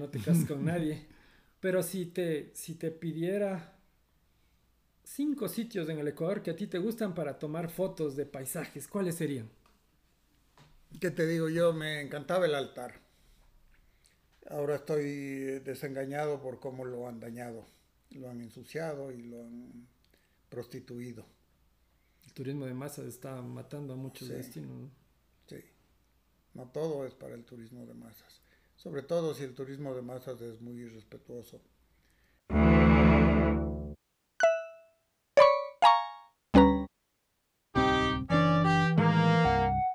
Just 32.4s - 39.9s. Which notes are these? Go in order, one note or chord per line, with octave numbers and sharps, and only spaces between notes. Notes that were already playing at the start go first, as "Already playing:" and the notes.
D2 E3
E5 F#6
C#5 D5 B5 C#6
F5 G#5 A#5 C#6
D2 G3 C#4 B4 A#5
D1 C2 C4 D#4 G4
F#1 E3 C#4 D4 D5
G4
A2 D#3 G#3 A#3
C2 G2 F#5